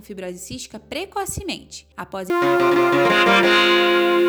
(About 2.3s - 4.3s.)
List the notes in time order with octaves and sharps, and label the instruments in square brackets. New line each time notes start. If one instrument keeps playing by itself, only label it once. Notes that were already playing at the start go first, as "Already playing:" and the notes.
Already playing: [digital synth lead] F4
[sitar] C#3
C3
C#3
[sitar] C3 [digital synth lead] F4
[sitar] C#3
A#3
G#3 C4
G3 A#3
G#3 C4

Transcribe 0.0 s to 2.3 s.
fibrose cística precocemente, após